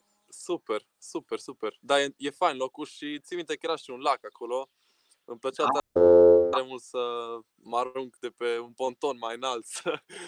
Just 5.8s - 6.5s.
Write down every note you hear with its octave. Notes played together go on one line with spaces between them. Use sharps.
F2